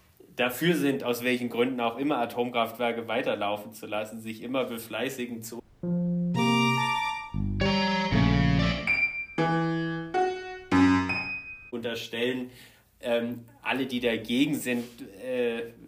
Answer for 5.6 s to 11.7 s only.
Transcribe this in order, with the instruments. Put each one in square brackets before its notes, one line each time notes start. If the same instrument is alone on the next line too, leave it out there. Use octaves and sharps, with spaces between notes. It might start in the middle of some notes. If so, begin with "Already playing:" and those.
[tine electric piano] F3
[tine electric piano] C3 A#3 G4 [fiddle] A#5 D6
[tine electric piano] A5
[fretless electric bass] G1
[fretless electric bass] G3 [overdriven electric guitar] C#5 A#5
[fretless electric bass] A#1 A3 [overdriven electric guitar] C#3
[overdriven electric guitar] D5 E5
[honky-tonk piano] D7
E3
F#4
F#2
D#7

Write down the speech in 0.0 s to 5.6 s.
dafür sind, aus welchen Gründen auch immer Atomkraftwerke weiterlaufen zu lassen, sich immer befleißigen zu